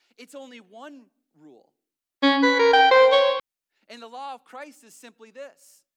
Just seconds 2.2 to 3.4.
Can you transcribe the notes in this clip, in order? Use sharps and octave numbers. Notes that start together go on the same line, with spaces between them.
C#4
B4
A#4
G5
C5
C#5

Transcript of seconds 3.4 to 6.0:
And the law of Christ is simply this.